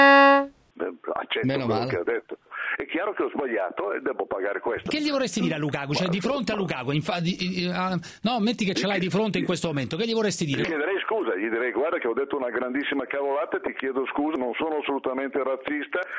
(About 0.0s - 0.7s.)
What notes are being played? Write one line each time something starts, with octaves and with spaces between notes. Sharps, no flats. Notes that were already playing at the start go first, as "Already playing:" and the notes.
Already playing: C#4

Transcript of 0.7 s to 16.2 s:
accetto Meno quello male. che ha detto. È chiaro che ho sbagliato e devo pagare questo. Che gli vorresti dire a Lukaku? Cioè, di fronte a Lukaku, infatti, eh, ah, no, metti che ce l'hai di fronte in questo momento, che gli vorresti Gli dire? chiederei scusa, gli direi guarda che ho detto una grandissima cavolata, ti chiedo scusa, non sono assolutamente razzista,